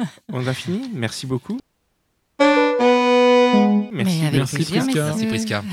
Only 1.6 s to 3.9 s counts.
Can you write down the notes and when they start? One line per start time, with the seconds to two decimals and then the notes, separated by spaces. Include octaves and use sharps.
2.40 D4 C#5
2.56 B4
2.80 B3
3.53 G#3